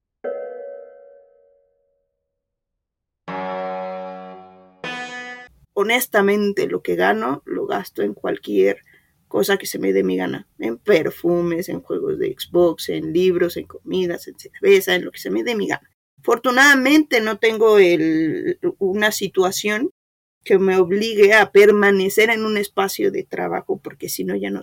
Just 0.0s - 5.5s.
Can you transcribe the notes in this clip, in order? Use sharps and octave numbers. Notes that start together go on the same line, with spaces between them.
A#4 B4 C#5 D#5 F5 F#5
F#2
B3